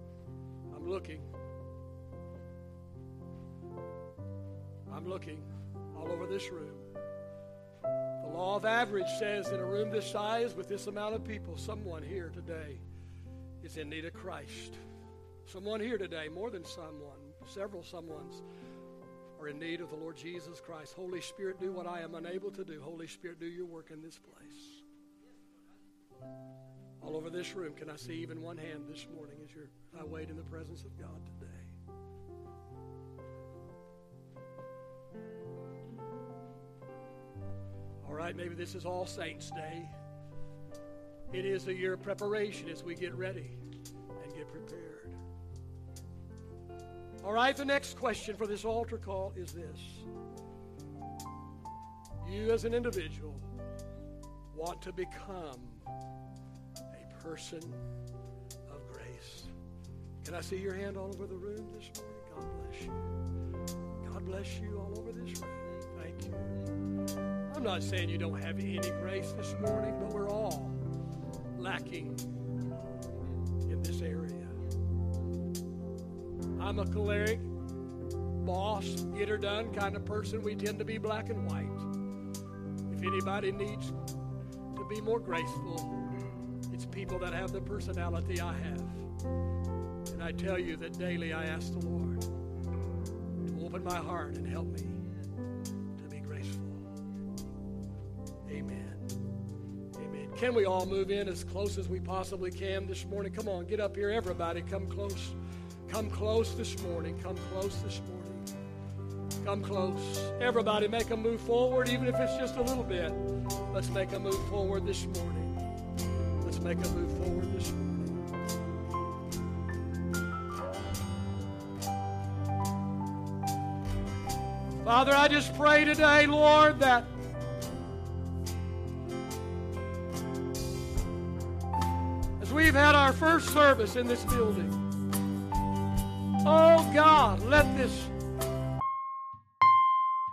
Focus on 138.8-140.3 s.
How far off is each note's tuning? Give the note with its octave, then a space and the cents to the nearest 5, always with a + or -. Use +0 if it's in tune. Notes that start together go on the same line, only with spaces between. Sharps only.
C6 +40
C6 +5